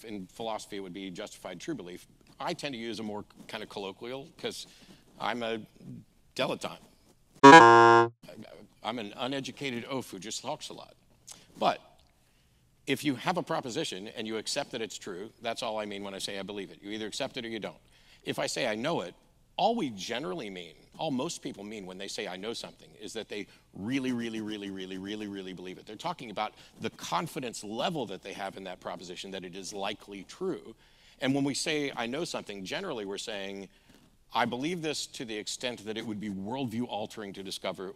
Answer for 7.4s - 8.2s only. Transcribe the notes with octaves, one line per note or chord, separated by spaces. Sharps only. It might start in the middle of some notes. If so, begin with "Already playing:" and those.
C#3
E3
A#2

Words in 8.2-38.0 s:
I'm an uneducated oaf who just talks a lot. But if you have a proposition and you accept that it's true, that's all I mean when I say I believe it. You either accept it or you don't. If I say I know it, all we generally mean, all most people mean when they say I know something, is that they really, really, really, really, really, really believe it. They're talking about the confidence level that they have in that proposition that it is likely true. And when we say I know something, generally we're saying, I believe this to the extent that it would be worldview altering to discover it